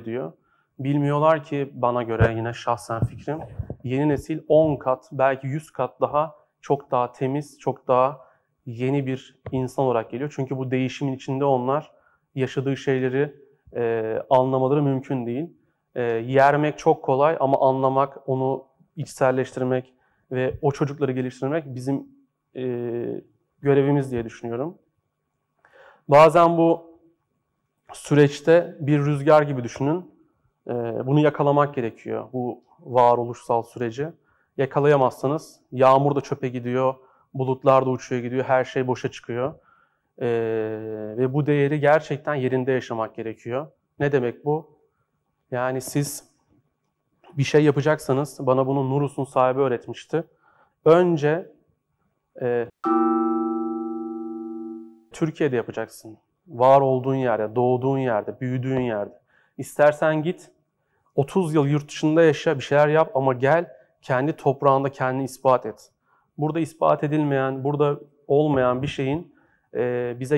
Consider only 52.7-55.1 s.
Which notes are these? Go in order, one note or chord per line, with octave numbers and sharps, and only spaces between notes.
A#3 E4 F4 G5 D6 E6